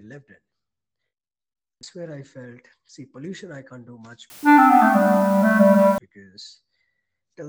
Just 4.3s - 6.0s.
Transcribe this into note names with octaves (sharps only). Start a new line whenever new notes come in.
D4
C4
B3
A3
G3
A3
G3
G3